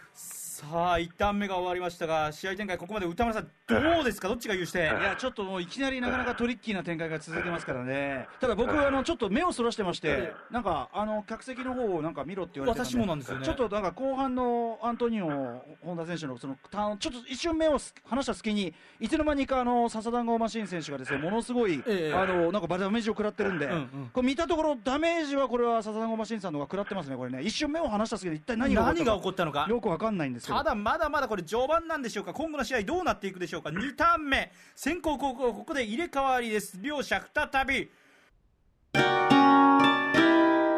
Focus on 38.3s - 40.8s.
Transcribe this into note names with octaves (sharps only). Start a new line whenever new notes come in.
F#4 A#4 D5 G5
C#4 A#5
D5 A5
E4 G4 A#4 D#5